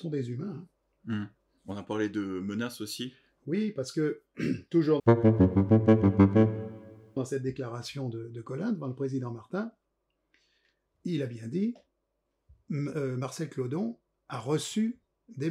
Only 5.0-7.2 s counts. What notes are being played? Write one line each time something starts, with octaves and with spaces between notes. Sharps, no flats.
A#2
A2
F#2
G2
A2
A2
G2
G2
A2